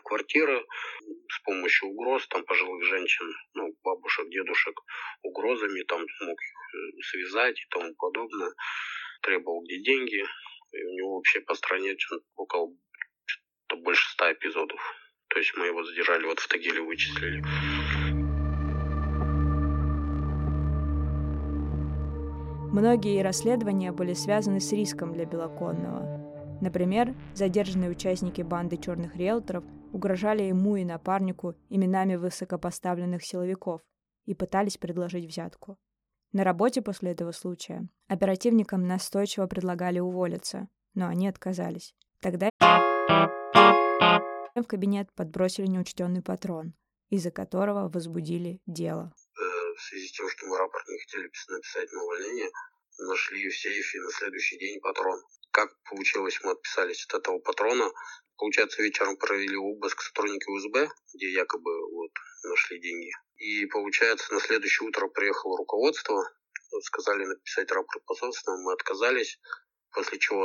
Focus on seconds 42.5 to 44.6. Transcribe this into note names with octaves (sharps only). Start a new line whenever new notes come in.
F3 G#3 F4 G#4 C#5
E3 G3
G3 A#3 F4 G#4 C#5
F3 G#3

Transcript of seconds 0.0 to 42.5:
квартиры с помощью угроз там пожилых женщин, ну, бабушек, дедушек, угрозами, там мог их связать и тому подобное, требовал где деньги, и у него вообще по стране около больше ста эпизодов. То есть мы его задержали, вот в Тагиле вычислили. Многие расследования были связаны с риском для Белоконного– Например, задержанные участники банды черных риэлторов угрожали ему и напарнику именами высокопоставленных силовиков и пытались предложить взятку. На работе после этого случая оперативникам настойчиво предлагали уволиться, но они отказались. Тогда